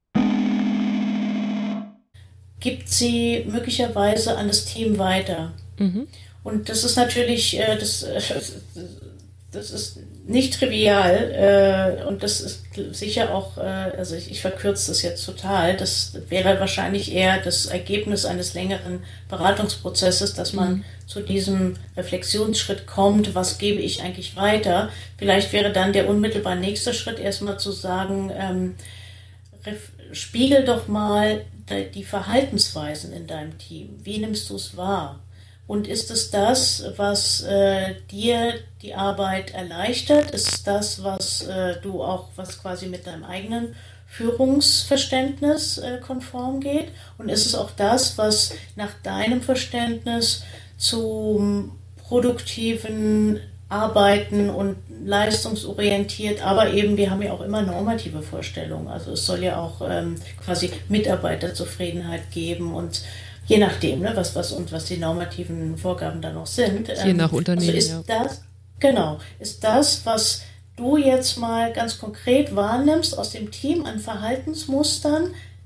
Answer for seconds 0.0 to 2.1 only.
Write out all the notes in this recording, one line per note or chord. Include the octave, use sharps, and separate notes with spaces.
G#3 B3 C4 D4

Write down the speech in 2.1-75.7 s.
gibt sie möglicherweise an das Team weiter. Mhm. Und das ist natürlich, äh, das, äh, das ist nicht trivial äh, und das ist sicher auch, äh, also ich, ich verkürze das jetzt total, das wäre wahrscheinlich eher das Ergebnis eines längeren Beratungsprozesses, dass man mhm. zu diesem Reflexionsschritt kommt, was gebe ich eigentlich weiter. Vielleicht wäre dann der unmittelbar nächste Schritt erstmal zu sagen, ähm, spiegel doch mal die Verhaltensweisen in deinem Team. Wie nimmst du es wahr? Und ist es das, was äh, dir die Arbeit erleichtert? Ist es das, was äh, du auch, was quasi mit deinem eigenen Führungsverständnis äh, konform geht? Und ist es auch das, was nach deinem Verständnis zum produktiven Arbeiten und leistungsorientiert, aber eben, wir haben ja auch immer normative Vorstellungen. Also es soll ja auch ähm, quasi Mitarbeiterzufriedenheit geben und je nachdem, ne, was, was und was die normativen Vorgaben da noch sind. Je ähm, nach Unternehmen. Also ist ja. das, genau, ist das, was du jetzt mal ganz konkret wahrnimmst aus dem Team an Verhaltensmustern,